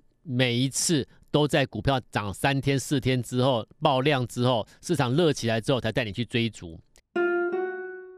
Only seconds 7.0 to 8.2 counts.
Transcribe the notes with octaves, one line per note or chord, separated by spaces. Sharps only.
F4
F#4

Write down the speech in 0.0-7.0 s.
每一次都在股票涨三天四天之后爆量之后，市场热起来之后才带你去追逐。